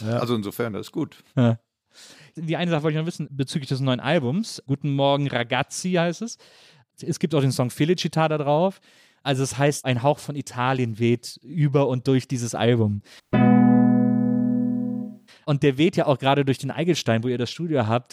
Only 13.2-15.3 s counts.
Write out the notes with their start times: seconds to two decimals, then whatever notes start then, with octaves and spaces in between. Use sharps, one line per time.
13.33 B2 G#3 B3